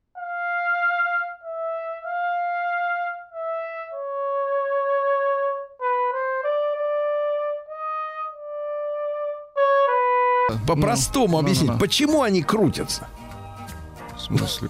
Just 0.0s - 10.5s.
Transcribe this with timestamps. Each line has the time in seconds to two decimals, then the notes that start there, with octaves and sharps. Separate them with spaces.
0.18 F5
1.44 E5
2.06 F5
3.31 E5
3.94 C#5
5.81 B4
6.12 C5
6.44 D5
6.76 D5
7.69 D#5
8.32 D5
9.56 C#5
9.88 B4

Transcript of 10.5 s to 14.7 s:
вот по-простому Ну, объяснить, ну, ну. почему они крутятся? Смысле?